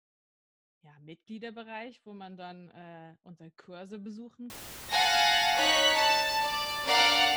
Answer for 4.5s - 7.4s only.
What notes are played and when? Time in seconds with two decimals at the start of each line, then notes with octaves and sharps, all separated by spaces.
4.90 F5 F#5 G#5 A5 A#6
5.57 D#4 C#5 F#6 B6
5.93 A5
6.41 D5
6.85 D4 A#4 D5 F5 F#5